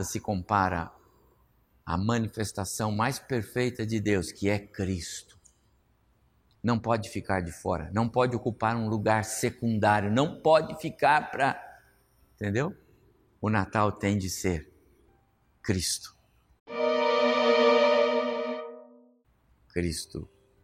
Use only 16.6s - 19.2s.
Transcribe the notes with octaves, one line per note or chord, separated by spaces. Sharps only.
B3 A#4 D5 D#5